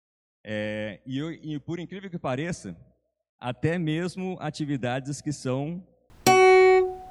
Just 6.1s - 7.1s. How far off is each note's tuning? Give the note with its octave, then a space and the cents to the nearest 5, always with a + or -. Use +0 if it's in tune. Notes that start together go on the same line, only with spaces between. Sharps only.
F#4 +20